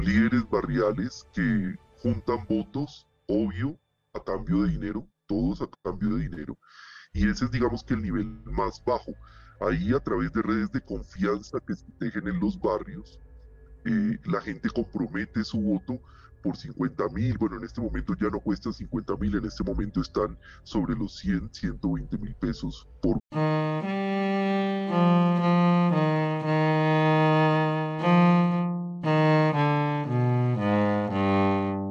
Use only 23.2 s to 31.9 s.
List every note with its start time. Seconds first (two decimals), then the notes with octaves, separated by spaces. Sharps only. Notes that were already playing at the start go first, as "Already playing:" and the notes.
23.33 D#3
23.86 G3
24.89 F3
25.41 F3
25.93 D#3
26.45 D#3
28.00 F3
29.04 D#3
29.56 D3
30.08 B2
30.59 G#2
31.12 G2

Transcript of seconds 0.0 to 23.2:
líderes barriales que juntan votos, obvio, a cambio de dinero, todos a cambio de dinero. Y ese es, digamos que, el nivel más bajo. Ahí, a través de redes de confianza que se tejen en los barrios, eh, la gente compromete su voto por 50 mil, bueno, en este momento ya no cuesta 50 mil, en este momento están sobre los 100, 120 mil pesos por